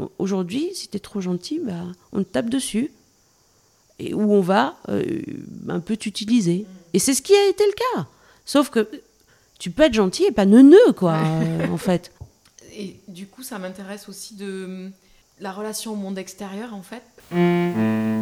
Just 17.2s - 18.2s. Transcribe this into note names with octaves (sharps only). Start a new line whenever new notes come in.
F3
A2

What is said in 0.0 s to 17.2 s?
aujourd'hui, si tu es trop gentil, bah, on te tape dessus et où on va euh, un peu t'utiliser. Et c'est ce qui a été le cas. Sauf que tu peux être gentil et pas neuneux, quoi, en fait. Et du coup, ça m'intéresse aussi de la relation au monde extérieur, en fait.